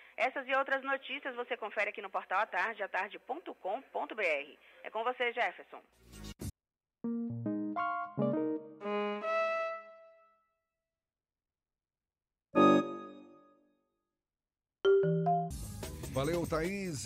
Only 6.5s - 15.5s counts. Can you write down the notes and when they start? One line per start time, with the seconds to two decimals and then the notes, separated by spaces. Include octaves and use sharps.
7.04 A#3
7.30 A#2
7.46 G#3 D#4
7.76 F5 C6 C#6 F6
8.17 C#3 G#3 A#3 D5
8.33 D#4 A#4
8.83 G#3
9.24 E5
12.55 G1 D4 C#5 D#6
14.85 G4
15.03 E3
15.26 F5